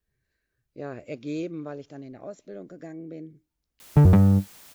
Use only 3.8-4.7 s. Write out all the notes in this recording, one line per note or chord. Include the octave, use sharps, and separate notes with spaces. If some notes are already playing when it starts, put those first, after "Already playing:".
D3
F#2
G2